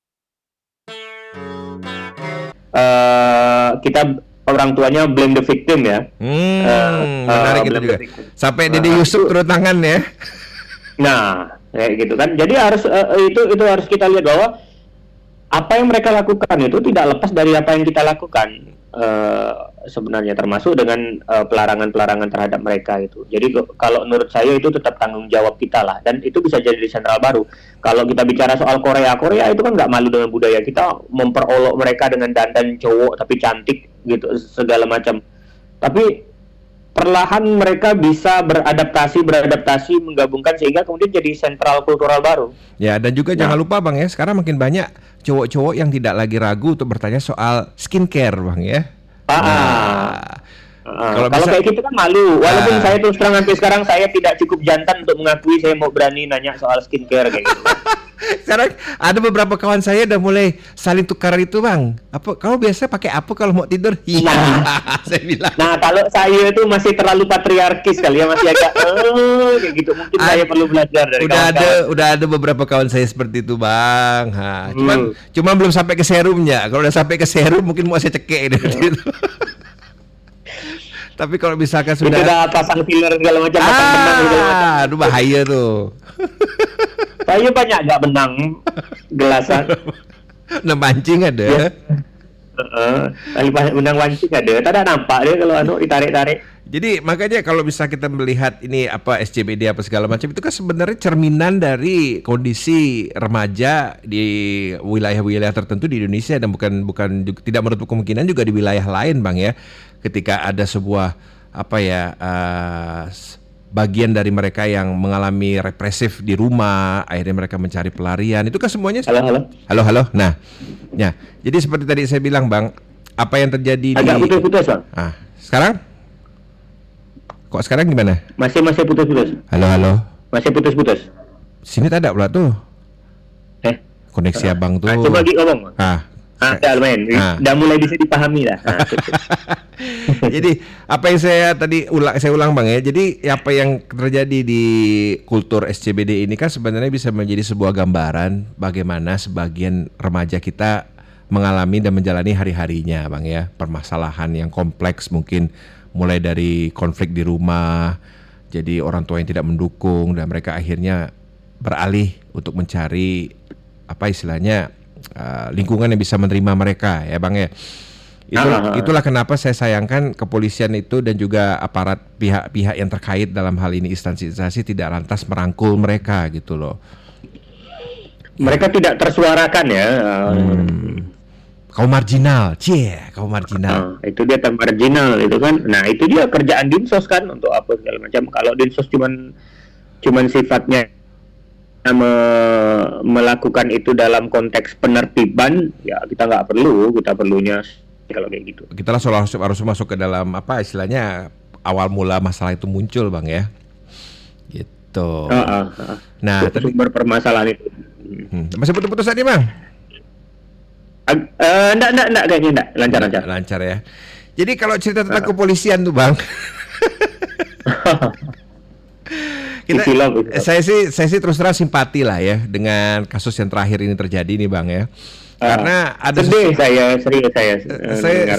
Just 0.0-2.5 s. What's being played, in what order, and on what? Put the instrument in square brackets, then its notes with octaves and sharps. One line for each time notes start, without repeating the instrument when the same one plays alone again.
[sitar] A3
[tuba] F#2 [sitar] C#3
[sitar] A2 B3
[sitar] C3 F#3 [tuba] D#3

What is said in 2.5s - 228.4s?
eh, kita orang tuanya blame the victim ya. Hmm, Eh, menarik eh, itu juga. Sampai Nah, Dede Yusuf itu- turun tangan ya. Nah, kayak gitu kan. Jadi harus eh, itu itu harus kita lihat bahwa apa yang mereka lakukan itu tidak lepas dari apa yang kita lakukan eh, sebenarnya termasuk dengan eh, pelarangan-pelarangan terhadap mereka itu. Jadi kalau menurut saya itu tetap tanggung jawab kita lah dan itu bisa jadi sentral baru. Kalau kita bicara soal Korea, Korea itu kan nggak malu dengan budaya kita memperolok mereka dengan dandan cowok tapi cantik gitu segala macam. Tapi perlahan mereka bisa beradaptasi beradaptasi menggabungkan sehingga kemudian jadi sentral kultural baru. Ya, dan juga Nah. jangan lupa Bang ya, sekarang makin banyak cowok-cowok yang tidak lagi ragu untuk bertanya soal skincare, Bang ya. Ah, ah. Nah, Ah, Kalau kalau bisa- kayak gitu kan malu. Walaupun Ah. saya terus terang sampai sekarang saya tidak cukup jantan untuk mengakui saya mau berani nanya soal skincare kayak gitu. sekarang ada beberapa kawan saya udah mulai saling tukar itu, Bang. Apa kamu biasa pakai apa kalau mau tidur? Iya, saya bilang. Nah kalau saya itu masih terlalu patriarkis kali ya masih agak eh kayak gitu mungkin saya Ad- perlu belajar dari udah ada kawan-kawan. udah ada beberapa kawan saya seperti itu bang ha, cuman Hmm. cuman belum sampai ke serumnya kalau udah sampai ke serum mungkin mau saya cekek deh gitu. Tapi kalau misalkan sudah udah pasang filler segala macam, pasang benang segala macam. ah aduh bahaya tuh Saya banyak agak benang gelasan. nah mancing ada Ya. Heeh. Tali pas- benang wancing ada. Tak ada nampak dia kalau anu ditarik-tarik. Jadi makanya kalau bisa kita melihat ini apa SCBD apa segala macam itu kan sebenarnya cerminan dari kondisi remaja di wilayah-wilayah tertentu di Indonesia dan bukan bukan juga, tidak menutup kemungkinan juga di wilayah lain bang ya ketika ada sebuah apa ya s- bagian dari mereka yang mengalami represif di rumah akhirnya mereka mencari pelarian itu kan semuanya Halo, halo. halo halo nah ya jadi seperti tadi saya bilang bang apa yang terjadi Agak di putus-putus, Bang. Ah, sekarang? Kok sekarang gimana? Masih masih putus-putus. Halo, halo. Masih putus-putus. Sini tak ada pula tuh. Eh. Koneksi abang tuh. Ah, coba lagi ngomong. Ah. Ah, lumayan. Ah. Dah mulai bisa dipahami lah. Ah, Jadi apa yang saya tadi ulang saya ulang Bang ya. Jadi apa yang terjadi di kultur SCBD ini kan sebenarnya bisa menjadi sebuah gambaran bagaimana sebagian remaja kita mengalami dan menjalani hari-harinya Bang ya. Permasalahan yang kompleks mungkin mulai dari konflik di rumah, jadi orang tua yang tidak mendukung dan mereka akhirnya beralih untuk mencari apa istilahnya uh, lingkungan yang bisa menerima mereka ya Bang ya. Itu, Ah. itulah kenapa saya sayangkan kepolisian itu dan juga aparat pihak-pihak yang terkait dalam hal ini instansi-instansi tidak lantas merangkul mereka gitu loh. Mereka tidak tersuarakan ya. Hmm. Kau marginal, cie, kau marginal. ah, itu dia termarginal itu kan. Nah, itu dia kerjaan dinsos kan untuk apa segala macam. Kalau dinsos cuman cuman sifatnya me- melakukan itu dalam konteks penertiban, ya kita nggak perlu, kita perlunya kalau kayak gitu. Kita langsung harus, harus masuk ke dalam apa istilahnya awal mula masalah itu muncul bang ya. Gitu. Ah, ah, ah. Nah, Itu sumber permasalahan itu. hmm, masih putus-putus tadi bang? Eh, enggak, enggak, enggak, kayaknya enggak. Lancar, lancar. Lancar ya. Jadi kalau cerita tentang kepolisian tuh bang, kita, love. saya sih saya sih terus terang simpati lah ya dengan kasus yang terakhir ini terjadi nih bang ya. Karena Ah, ada sedih saya, serius saya. eh, saya mendengar.